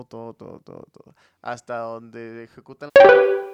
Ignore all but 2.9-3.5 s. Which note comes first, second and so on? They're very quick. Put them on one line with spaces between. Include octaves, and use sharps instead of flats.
C#5 G5 G4 B4